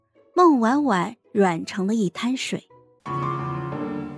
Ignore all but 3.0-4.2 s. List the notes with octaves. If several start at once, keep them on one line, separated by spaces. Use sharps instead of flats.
E2 C#3 F3 B5 C#6
C6 D6
E2 C#3 F3
D3 G3 A#3 D4